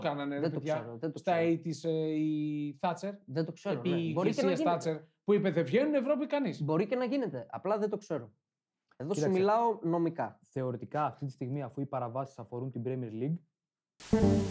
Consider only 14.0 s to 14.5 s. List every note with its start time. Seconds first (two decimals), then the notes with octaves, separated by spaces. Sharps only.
14.13 A3
14.22 G2 G3